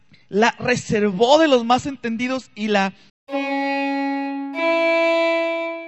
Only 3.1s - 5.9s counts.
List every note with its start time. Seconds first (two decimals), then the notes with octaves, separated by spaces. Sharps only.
3.30 C#4
4.55 E4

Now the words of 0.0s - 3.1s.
la reservó de los más entendidos y la,